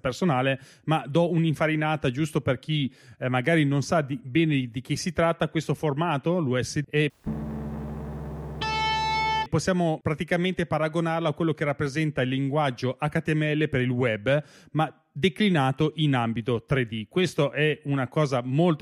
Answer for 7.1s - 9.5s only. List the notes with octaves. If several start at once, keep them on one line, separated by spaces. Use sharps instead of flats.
C#2 D#3 A3
A4